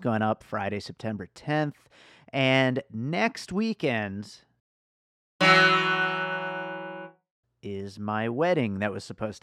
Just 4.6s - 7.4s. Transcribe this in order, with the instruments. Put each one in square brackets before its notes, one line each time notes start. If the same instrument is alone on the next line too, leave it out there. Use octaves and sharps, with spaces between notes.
[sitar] E3 F#3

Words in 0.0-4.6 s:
going up Friday, September 10th. And next weekend